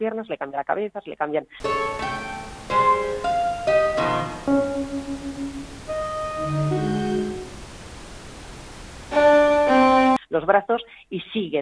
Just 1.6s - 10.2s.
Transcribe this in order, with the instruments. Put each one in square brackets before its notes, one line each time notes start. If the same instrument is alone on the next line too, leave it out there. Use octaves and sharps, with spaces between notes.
[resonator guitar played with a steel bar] A4 C#5
A3 G5
G3 G#3 C5
F5
G4 D#5
B2 D#3 F3
[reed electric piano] C#4
[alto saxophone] D#5
[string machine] D3 D#4
[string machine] G#3 G6 [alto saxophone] F#4
[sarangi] D4
C4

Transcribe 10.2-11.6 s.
los brazos y sigue